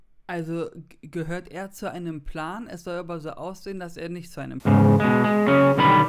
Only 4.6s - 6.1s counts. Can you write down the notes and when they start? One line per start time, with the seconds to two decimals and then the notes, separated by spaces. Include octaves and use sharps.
4.65 E2 G#2 C#3
5.00 B2 G#3
5.24 G#3
5.47 C#3 F#3 C#4
5.77 B1 D3 D#3 G3 B3 B5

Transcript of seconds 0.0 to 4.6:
Also gehört er zu einem Plan, es soll aber so aussehen, dass er nicht zu einem